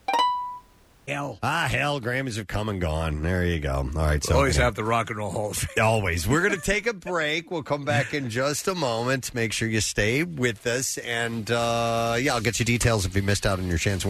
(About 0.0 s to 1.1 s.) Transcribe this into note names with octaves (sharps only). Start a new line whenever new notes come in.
G5
A#5
B5